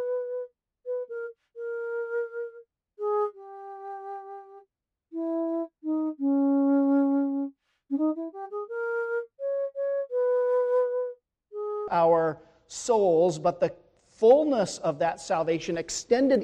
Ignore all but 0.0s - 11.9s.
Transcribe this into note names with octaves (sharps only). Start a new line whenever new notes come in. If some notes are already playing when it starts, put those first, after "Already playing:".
Already playing: B4
B4
A#4
A#4
G#4
G4
E4
D#4
C#4
C#4
D#4
E4
G4
G#4
A#4
C#5
C#5
B4
G#4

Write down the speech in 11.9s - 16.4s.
our souls, but the fullness of that salvation extended